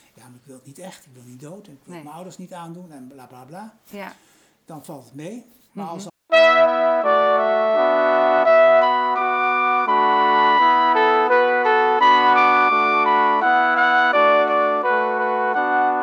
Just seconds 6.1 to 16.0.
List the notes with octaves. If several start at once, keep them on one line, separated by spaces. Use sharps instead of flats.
B3 E4 E5
E5
A3 F#4 D5
E5
B3 D4 F#4
B3 F#4 E5
B5
B3 F#4 D6
A3 D4 F#4 B5
B3 E4
A4
B3 F#4 B4
A4
B3 D4 F#4 B5
D6
A3 D4 F#4
B5
B3 E4 F#5
F#5
A3 D4 F#4 D5
D5
A3 F#4 B4
B4
B3 D4 F#4 F#5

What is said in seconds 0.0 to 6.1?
ja, maar ik wil het niet echt, ik wil niet dood, en ik wil Nee. mijn ouders niet aandoen en bla bla bla. ja, Dan valt het mee. Maar als Mhm.